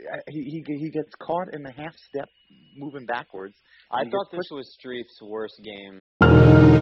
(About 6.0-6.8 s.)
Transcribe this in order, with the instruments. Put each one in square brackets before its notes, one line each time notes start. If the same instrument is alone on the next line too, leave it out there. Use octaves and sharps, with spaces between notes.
[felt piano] E1 F6 [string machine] D3 D#4